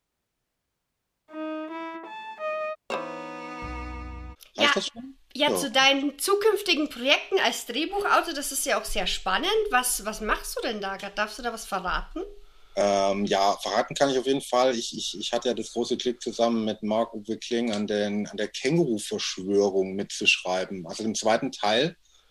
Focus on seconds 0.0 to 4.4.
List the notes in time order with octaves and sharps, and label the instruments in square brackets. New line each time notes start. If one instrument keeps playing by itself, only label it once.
[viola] D#4
E4
A5
D#5
[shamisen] E3 C5 C#5 [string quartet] B3 D#4
[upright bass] B1 F2